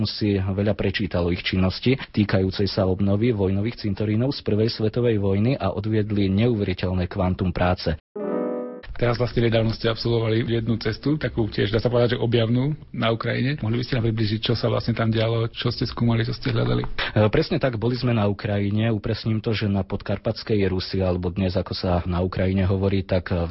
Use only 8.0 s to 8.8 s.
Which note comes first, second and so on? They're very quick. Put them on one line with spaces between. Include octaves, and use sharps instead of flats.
G#3 D4 F#3 B3 D#4